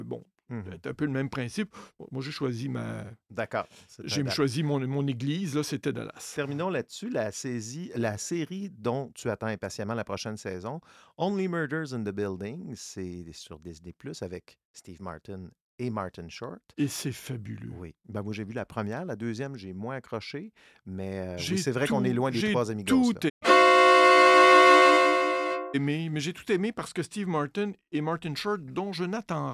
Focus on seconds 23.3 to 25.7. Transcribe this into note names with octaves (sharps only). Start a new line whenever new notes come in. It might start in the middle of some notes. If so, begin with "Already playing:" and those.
D#4 F#4 C5 F5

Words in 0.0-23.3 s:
Bon, Mhm. c'est un peu le même principe. Bon, moi, j'ai choisi ma... D'accord. J'ai choisi mon, mon église, là, c'était Dallas. Terminons là-dessus. La, saisie, la série dont tu attends impatiemment la prochaine saison, Only Murders in the Building, c'est sur Disney Plus avec Steve Martin et Martin Short. Et c'est fabuleux. Oui. Ben, moi, j'ai vu la première. La deuxième, j'ai moins accroché. Mais euh, oui, J'ai c'est vrai qu'on tout- est loin des j'ai trois amigos. tout là.